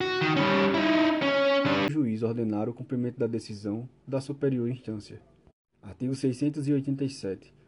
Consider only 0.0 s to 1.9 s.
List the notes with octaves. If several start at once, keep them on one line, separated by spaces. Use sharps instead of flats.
F#4
D#3
G3 C#4
D#4 E4
C#4
G3 D4